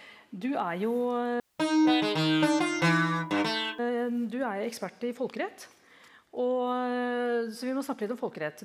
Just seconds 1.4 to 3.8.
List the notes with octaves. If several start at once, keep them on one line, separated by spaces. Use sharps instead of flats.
D#4
B3
G#3
D#3
D4
F4
E3
G2
A3